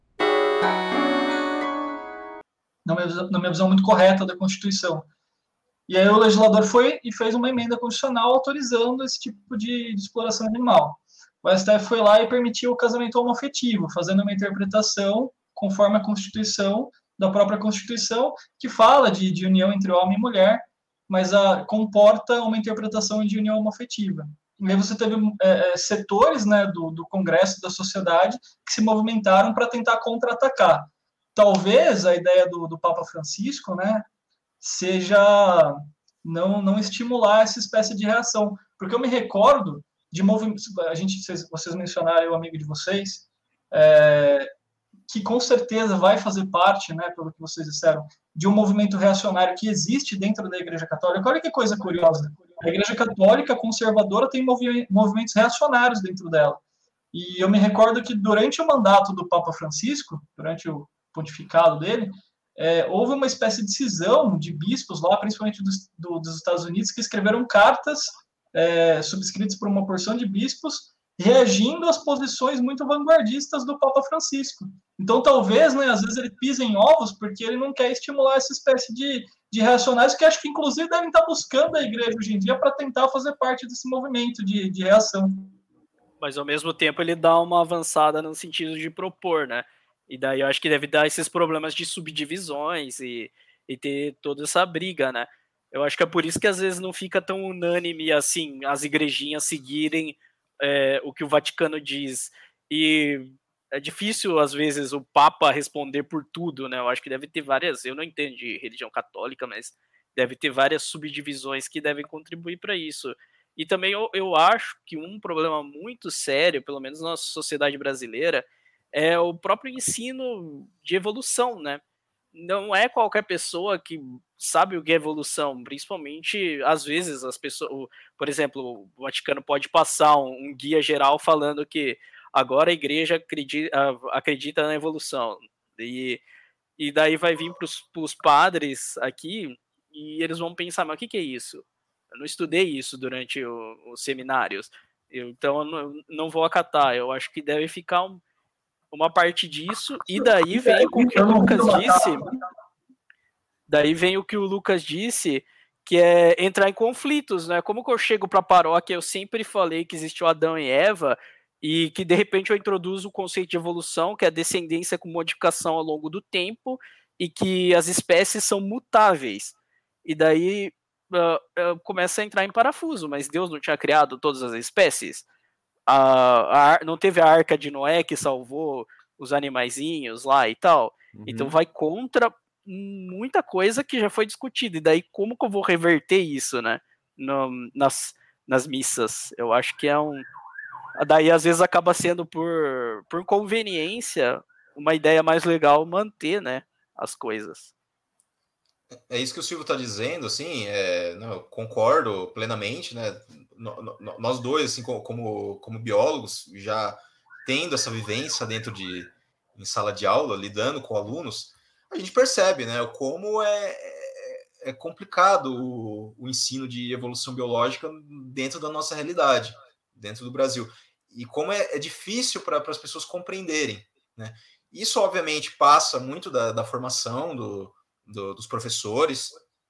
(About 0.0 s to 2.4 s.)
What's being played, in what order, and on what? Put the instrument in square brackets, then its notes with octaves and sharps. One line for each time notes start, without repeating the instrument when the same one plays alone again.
[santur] G3 C#5 E5 [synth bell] D#4 [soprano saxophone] F#4 [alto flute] G#4
[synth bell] F#3 G#5 A5 [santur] D#4 E4 F#5
[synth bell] B3 C#4 [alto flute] D4 [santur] G#4 C#5
[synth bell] F#5 A#5 F#6
[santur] B5 C#6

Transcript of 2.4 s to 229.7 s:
na minha, na minha visão, muito correta da Constituição. E aí o legislador foi e fez uma emenda constitucional autorizando esse tipo de, de exploração animal. O STF foi lá e permitiu o casamento homoafetivo, fazendo uma interpretação conforme a Constituição, da própria Constituição, que fala de, de união entre homem e mulher, mas a, comporta uma interpretação de união homoafetiva. E aí você teve é, é, setores né, do, do Congresso, da sociedade, que se movimentaram para tentar contra-atacar. Talvez a ideia do, do Papa Francisco, né, seja não, não estimular essa espécie de reação. Porque eu me recordo de movimentos, a gente, vocês, mencionaram, o amigo de vocês, é, que com certeza vai fazer parte, né, pelo que vocês disseram, de um movimento reacionário que existe dentro da Igreja Católica. Olha que coisa curiosa. A Igreja Católica conservadora tem movimentos reacionários dentro dela. E eu me recordo que durante o mandato do Papa Francisco, durante o pontificado dele, é, houve uma espécie de cisão de bispos lá, principalmente dos, do, dos Estados Unidos, que escreveram cartas é, subscritas por uma porção de bispos, reagindo às posições muito vanguardistas do Papa Francisco. Então, talvez, né, às vezes ele pisa em ovos porque ele não quer estimular essa espécie de, de reacionários que acho que, inclusive, devem estar buscando a igreja hoje em dia para tentar fazer parte desse movimento de, de reação. Mas, ao mesmo tempo, ele dá uma avançada no sentido de propor, né? E daí eu acho que deve dar esses problemas de subdivisões e, e ter toda essa briga, né? Eu acho que é por isso que às vezes não fica tão unânime assim as igrejinhas seguirem é, o que o Vaticano diz. E é difícil, às vezes, o Papa responder por tudo, né? Eu acho que deve ter várias. Eu não entendo de religião católica, mas deve ter várias subdivisões que devem contribuir para isso. E também eu, eu acho que um problema muito sério, pelo menos na sociedade brasileira, é o próprio ensino de evolução, né? Não é qualquer pessoa que sabe o que é evolução, principalmente às vezes as pessoas, por exemplo, o Vaticano pode passar um, um guia geral falando que agora a igreja acredita, acredita na evolução. E, e daí vai vir para os padres aqui e eles vão pensar, mas o que, que é isso? Eu não estudei isso durante o, os seminários, eu, então eu não, não vou acatar. Eu acho que deve ficar um, uma parte disso, e daí vem com o que o Lucas disse. Daí vem o que o Lucas disse, que é entrar em conflitos, né? Como que eu chego para a paróquia, eu sempre falei que existiu Adão e Eva, e que de repente eu introduzo o conceito de evolução, que é a descendência com modificação ao longo do tempo, e que as espécies são mutáveis. E daí uh, uh, começa a entrar em parafuso, mas Deus não tinha criado todas as espécies? a, a, não teve a arca de Noé que salvou os animaizinhos lá e tal. Uhum. Então vai contra muita coisa que já foi discutida. E daí, como que eu vou reverter isso, né? No, nas, nas missas? Eu acho que é um. Daí, às vezes, acaba sendo por, por conveniência uma ideia mais legal manter, né? As coisas. É isso que o Silvio está dizendo, assim, é, não, concordo plenamente, né? Nós dois, assim, como, como biólogos, já tendo essa vivência dentro de em sala de aula, lidando com alunos, a gente percebe, né, como é, é, é complicado o, o ensino de evolução biológica dentro da nossa realidade, dentro do Brasil, e como é, é difícil para as pessoas compreenderem, né? Isso, obviamente, passa muito da, da formação do, do, dos professores,